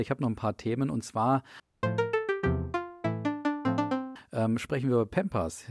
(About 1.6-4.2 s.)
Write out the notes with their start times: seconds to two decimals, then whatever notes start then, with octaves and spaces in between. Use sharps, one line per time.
1.83 A2 F3 C5
1.98 A#4
2.13 A4
2.29 G4
2.43 E2 C3 F3 G4
2.74 F4
3.04 A2 E3 E4
3.25 D4
3.45 D4
3.65 A2 F3 C4
3.78 D4
3.91 C4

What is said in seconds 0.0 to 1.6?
Ich habe noch ein paar Themen und zwar